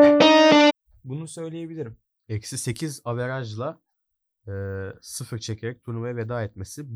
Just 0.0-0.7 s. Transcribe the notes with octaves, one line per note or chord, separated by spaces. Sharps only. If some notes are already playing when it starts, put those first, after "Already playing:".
Already playing: D4
D#4
D4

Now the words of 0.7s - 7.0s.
Bunu söyleyebilirim. Eksi 8 averajla e, sıfır çekerek turnuvaya veda etmesi.